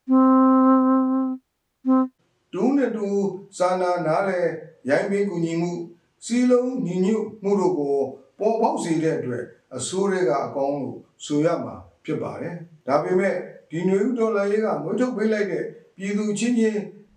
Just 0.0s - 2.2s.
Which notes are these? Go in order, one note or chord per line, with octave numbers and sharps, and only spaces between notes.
C4
C4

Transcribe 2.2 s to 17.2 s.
ဒုနဲ့တူစာနာနားလဲရိုင်းပင်ကူညီမှုစီလုံးညီညွတ်မှုတို့ကိုပေါ်ပေါက်စေတဲ့အတွက်အဆိုးတွေကအကောင်းလို့ဆိုရမှာဖြစ်ပါတယ်ဒါပေမဲ့ဒီနွေဦးဒေါ်လာရေးကမွေးထုတ်ပေးလိုက်တဲ့ပြည်သူချင်းချင်း